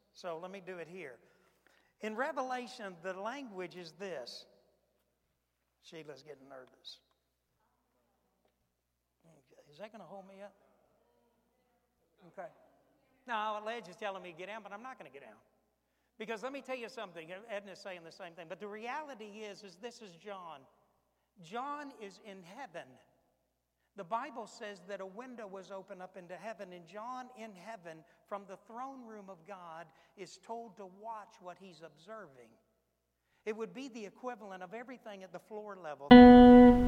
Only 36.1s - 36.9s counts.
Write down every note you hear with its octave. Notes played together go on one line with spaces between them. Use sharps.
B3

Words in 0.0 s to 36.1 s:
So let me do it here. In Revelation, the language is this Sheila's getting nervous. Is that going to hold me up? Okay. No, Ledge is telling me to get down, but I'm not going to get down. Because let me tell you something. Edna's saying the same thing. But the reality is, is this is John. John is in heaven. The Bible says that a window was opened up into heaven, and John in heaven, from the throne room of God, is told to watch what he's observing. It would be the equivalent of everything at the floor level.